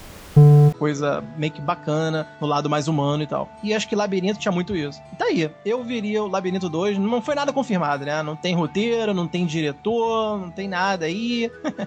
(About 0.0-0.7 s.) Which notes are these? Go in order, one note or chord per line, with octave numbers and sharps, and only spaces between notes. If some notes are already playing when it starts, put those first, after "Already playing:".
D3